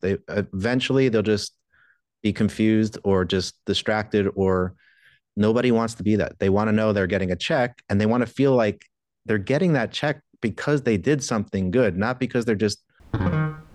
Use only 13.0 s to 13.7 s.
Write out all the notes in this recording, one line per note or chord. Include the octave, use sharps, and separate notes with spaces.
A2
F#2
F3
D#3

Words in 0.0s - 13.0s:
They eventually they'll just be confused or just distracted or nobody wants to be that. They want to know they're getting a check and they want to feel like they're getting that check because they did something good, not because they're just